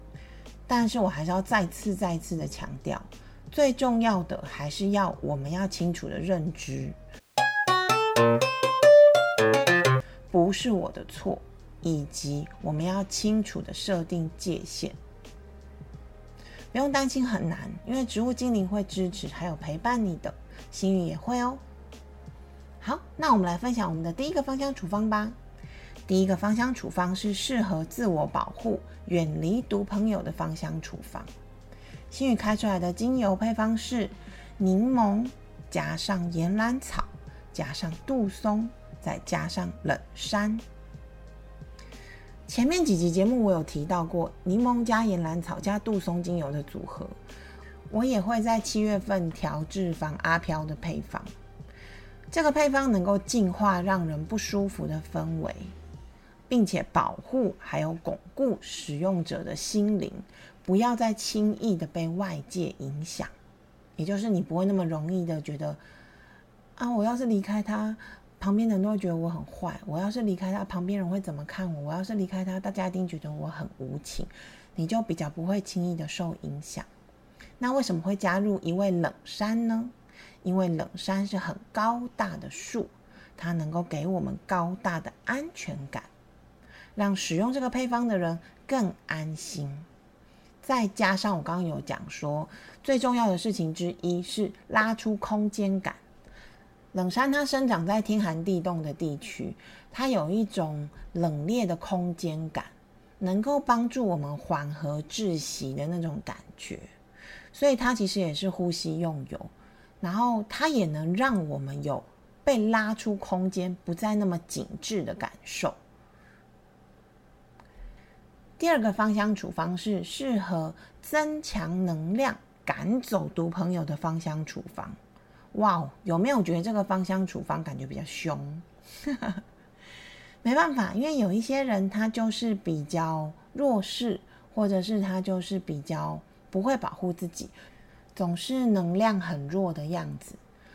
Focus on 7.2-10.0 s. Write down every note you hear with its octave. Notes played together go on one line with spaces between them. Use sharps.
G#5
F#4
A4
A#2
C5
C5
D5
F5
A2
C#4
F3
C3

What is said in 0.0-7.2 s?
但是我还是要再次再次的强调，最重要的还是要我们要清楚的认知，